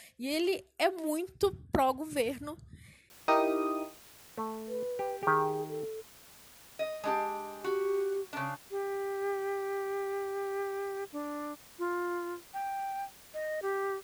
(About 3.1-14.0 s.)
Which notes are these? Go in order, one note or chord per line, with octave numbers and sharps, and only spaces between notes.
D#4 E4 G4 A#4 D#6
A3
B4
G4
D#3 G4 G#4
A4
D#5
G#3 D4 G4
F#4 G4
C#3 D4
G4
D4
F4
G5
D#5
G4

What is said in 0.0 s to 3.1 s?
E ele é muito pró-governo.